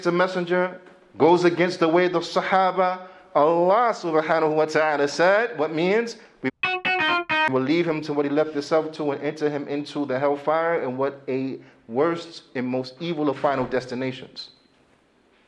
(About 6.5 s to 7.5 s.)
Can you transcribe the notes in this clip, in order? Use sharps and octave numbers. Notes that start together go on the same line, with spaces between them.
F#4
F#4
D#4
F4
D#4